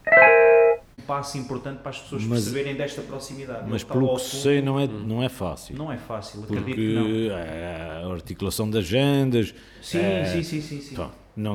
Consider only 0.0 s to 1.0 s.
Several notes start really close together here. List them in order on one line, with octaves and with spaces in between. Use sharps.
D#5 E5 C5 G#5 A#4